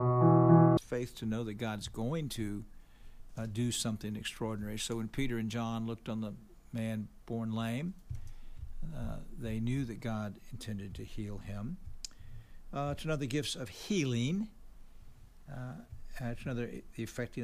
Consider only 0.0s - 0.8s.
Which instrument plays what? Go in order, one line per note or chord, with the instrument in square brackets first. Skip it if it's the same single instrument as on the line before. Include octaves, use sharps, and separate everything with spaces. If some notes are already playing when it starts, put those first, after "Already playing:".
Already playing: [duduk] B2
[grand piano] E3
E3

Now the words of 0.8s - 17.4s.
faith to know that God's going to uh, do something extraordinary. So when Peter and John looked on the man born lame, uh, they knew that God intended to heal him. Uh, to another, gifts of healing. Uh, to another, the effecting